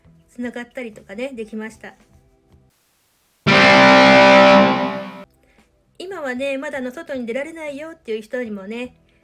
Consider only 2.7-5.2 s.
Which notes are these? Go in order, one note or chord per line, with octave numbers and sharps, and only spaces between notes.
G3 C4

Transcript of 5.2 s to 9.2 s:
今はね、まだの外に出られないよっていう人にもね、